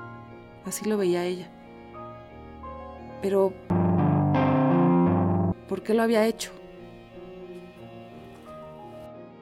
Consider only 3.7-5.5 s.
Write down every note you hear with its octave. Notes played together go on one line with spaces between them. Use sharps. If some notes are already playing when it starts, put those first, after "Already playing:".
Already playing: G2 F3
D3
C4
F3
G2